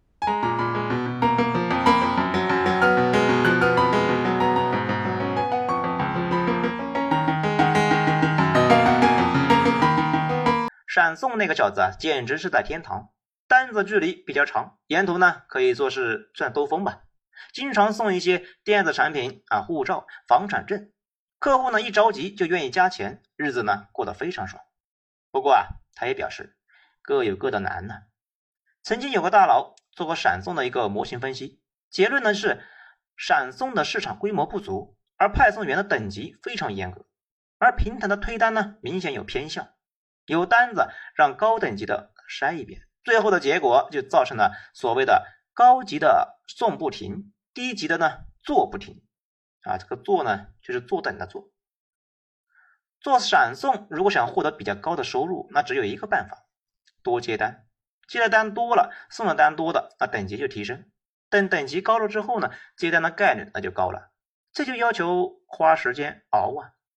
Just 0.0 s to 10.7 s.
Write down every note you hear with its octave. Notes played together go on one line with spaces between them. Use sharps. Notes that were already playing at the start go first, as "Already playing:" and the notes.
G#5
G#3 A#5
A#2 A#5
A#2 B5
G#3
B2
B2
A#3 A#5
A#3
F3
F2
A#3 B5
F2
F#2
F#3
F#2
F#3
B3 F6
B2
G#3
B2
F3 F#6
B3 F6
F2 B5
G#3
B2
F#3
B3 A#5
B2 A#5
G#2
G#2
F#3
C#4
B3 G#5
B3 F#5
F2 C#6
F2
C#2
F3
F3 B5
A#3
A#3
C#4
C#4 A#5
D#3 A#5
D#3
G#3
D#3 F#5
G#3
D#3
D#3
D#3
F#2
B2 D#5
A#3 F5
B2 F#5
A#3 G#5
F2
C#3
A#3 A#5
A#3
D#3 B5
D#3
D#3
B3
A#3 B5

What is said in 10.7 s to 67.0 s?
闪送那个小子啊简直是在天堂，单子距离比较长，沿途呢可以说是算兜风吧。经常送一些电子产品啊，护照、房产证，客户呢一着急就愿意加钱，日子呢过得非常爽。不过啊，他也表示各有各的难呢。曾经有个大佬做过闪送的一个模型分析，结论呢是闪送的市场规模不足，而派送员的等级非常严格，而平台的推单呢明显有偏向，有单子让高等级的筛一遍，最后的结果就造成了所谓的。高级的送不停，低级的呢做不停，啊，这个做呢就是坐等的做。做闪送如果想获得比较高的收入，那只有一个办法，多接单，接的单多了，送的单多的，那等级就提升。等等级高了之后呢，接单的概率那就高了。这就要求花时间熬啊。